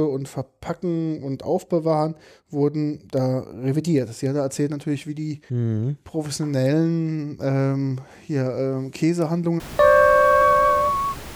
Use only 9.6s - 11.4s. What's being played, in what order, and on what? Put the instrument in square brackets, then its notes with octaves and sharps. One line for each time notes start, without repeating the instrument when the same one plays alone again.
[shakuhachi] C5 [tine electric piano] D5 [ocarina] C#6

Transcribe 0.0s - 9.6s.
und Verpacken und Aufbewahren wurden da revidiert. Sie hat erzählt natürlich, wie die mhm. professionellen ähm, hier ähm, Käsehandlungen,